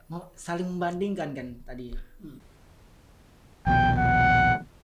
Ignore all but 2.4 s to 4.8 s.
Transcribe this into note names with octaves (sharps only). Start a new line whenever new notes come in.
A#1 D#2 B2 G5
F#5